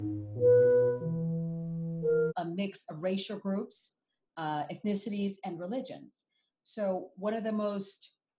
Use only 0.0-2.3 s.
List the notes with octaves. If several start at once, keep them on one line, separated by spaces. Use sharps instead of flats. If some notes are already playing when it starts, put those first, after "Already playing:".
Already playing: G#2
B2
A#2 B4
B2
B2
E3
E3 A#4